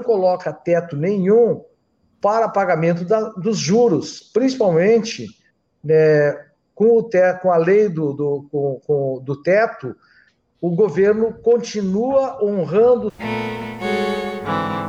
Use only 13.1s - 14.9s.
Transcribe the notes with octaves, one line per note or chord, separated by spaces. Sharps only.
A#2 A3 B3 A4 A#4
G3 G#3 F#4 G#4 A4 C#5
G#2 D3 E3 C4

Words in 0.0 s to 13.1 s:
coloca teto nenhum para pagamento da, dos juros, principalmente né, com, o teto, com a lei do, do, com, com, do teto, o governo continua honrando